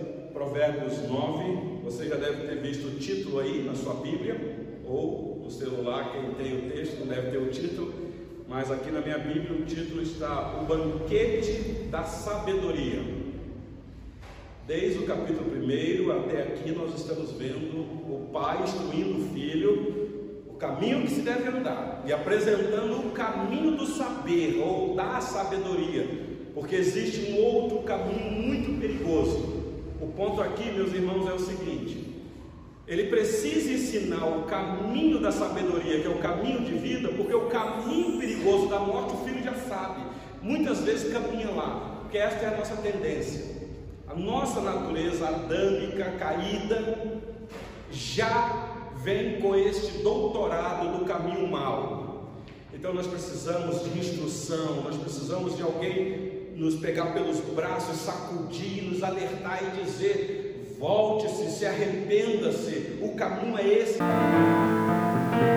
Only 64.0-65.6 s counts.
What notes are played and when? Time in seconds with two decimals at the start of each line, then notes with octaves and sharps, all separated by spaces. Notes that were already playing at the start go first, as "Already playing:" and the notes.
Already playing: F3 A#3 D4
64.09 A2 E4
64.20 D4
64.32 A2 E3 E4
64.62 A3
64.88 F3
65.15 C3
65.32 A#3 A#4
65.41 C3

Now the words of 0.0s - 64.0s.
Provérbios 9, você já deve ter visto o título aí na sua Bíblia, ou no celular, quem tem o texto deve ter o título, mas aqui na minha Bíblia o título está O Banquete da Sabedoria. Desde o capítulo 1 até aqui, nós estamos vendo o pai instruindo o filho caminho que se deve andar e apresentando o caminho do saber ou da sabedoria, porque existe um outro caminho muito perigoso. O ponto aqui, meus irmãos, é o seguinte: ele precisa ensinar o caminho da sabedoria, que é o caminho de vida, porque o caminho perigoso da morte o filho já sabe, muitas vezes caminha lá, porque esta é a nossa tendência. A nossa natureza adâmica, caída, já vem com este doutorado do caminho mau. Então nós precisamos de instrução, nós precisamos de alguém nos pegar pelos braços, sacudir, nos alertar e dizer: volte-se, se arrependa-se, o caminho é esse,